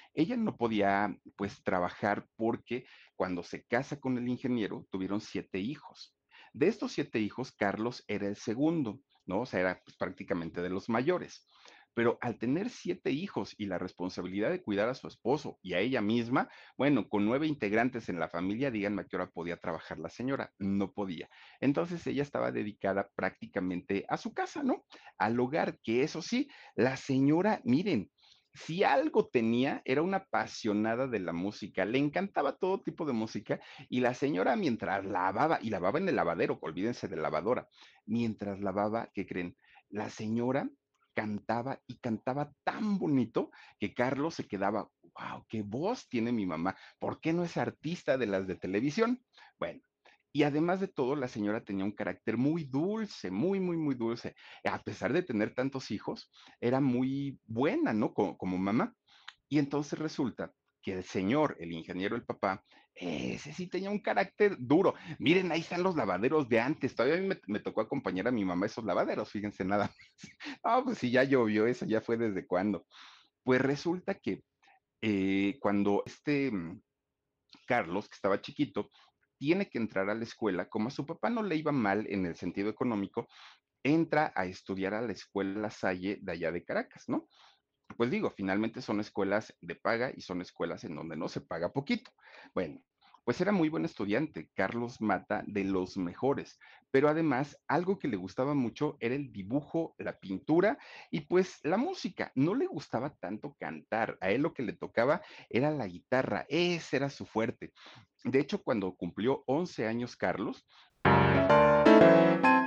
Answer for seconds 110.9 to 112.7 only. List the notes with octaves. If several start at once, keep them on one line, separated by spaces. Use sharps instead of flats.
C#2 F#2 G3
C#4 E5
D2 A#4 D5 A5 C6 F6
A3 C#4 D#4 E4 A4
E3 F#3 C#4 C5 E5
C4 G5 A5 C6 G#6 D#7